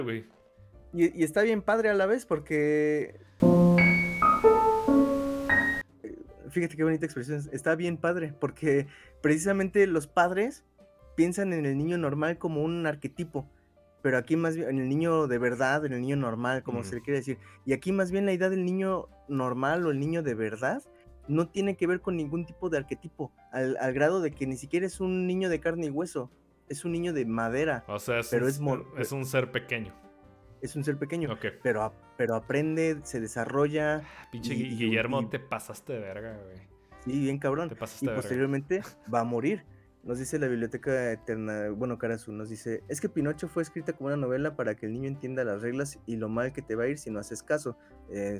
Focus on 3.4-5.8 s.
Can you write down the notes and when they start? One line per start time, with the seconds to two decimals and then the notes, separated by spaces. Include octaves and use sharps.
3.42 F3
3.78 C#7
4.22 D#6
4.44 A4
4.87 C#4
5.49 A#6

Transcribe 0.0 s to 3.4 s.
güey. Y, está bien padre a la vez porque,